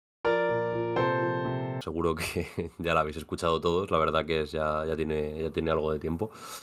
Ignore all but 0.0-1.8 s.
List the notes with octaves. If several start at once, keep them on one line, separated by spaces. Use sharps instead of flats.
F3 A#4 D5
A#2
A#2
C3 A4 C5
F3
C3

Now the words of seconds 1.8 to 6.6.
seguro que ya la habéis escuchado todos, la verdad que es, ya, ya, tiene, ya tiene algo de tiempo.